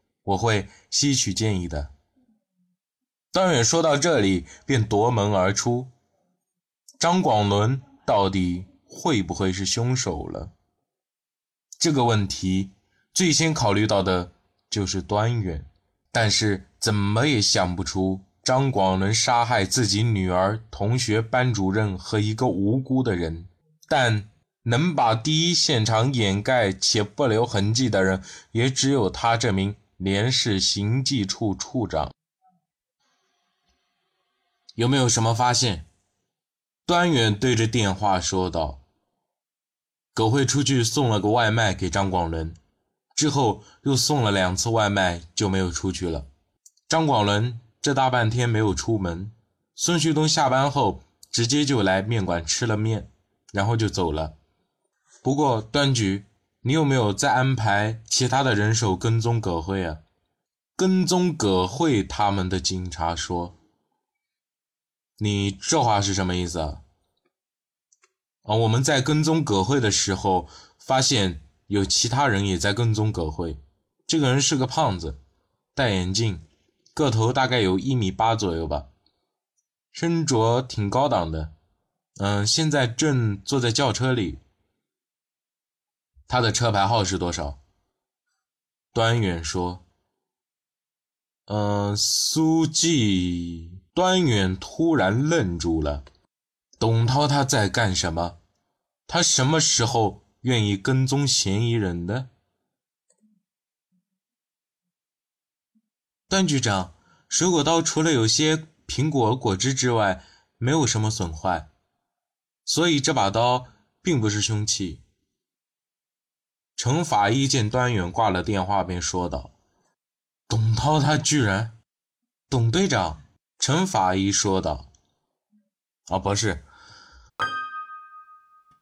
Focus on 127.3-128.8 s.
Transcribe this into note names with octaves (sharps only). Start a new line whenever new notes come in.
D#6 G6